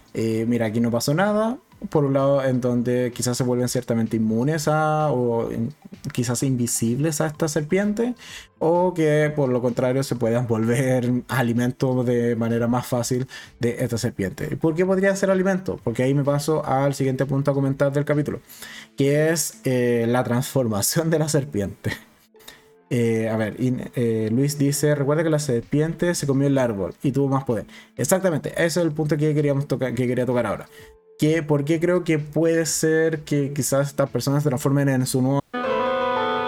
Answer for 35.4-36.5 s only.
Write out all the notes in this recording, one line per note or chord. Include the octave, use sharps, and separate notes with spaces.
B3
C5
A3 B4
B3
C5
B4
A4